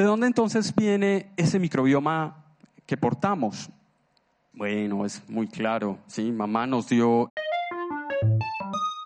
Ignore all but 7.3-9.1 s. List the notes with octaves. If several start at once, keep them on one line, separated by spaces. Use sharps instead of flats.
D#5
F5
F4
D4
C#5
A2
A5
G3
D#6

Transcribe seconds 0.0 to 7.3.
dónde entonces viene ese microbioma que portamos? Bueno, es muy claro, ¿sí? Mamá nos dio